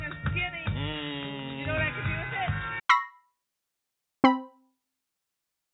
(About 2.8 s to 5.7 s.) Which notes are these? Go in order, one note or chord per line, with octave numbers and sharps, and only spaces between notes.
B5 C#6 E6 A#6 C7
C4 B5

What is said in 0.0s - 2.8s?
and skinny. Mm. You know what I can do with it?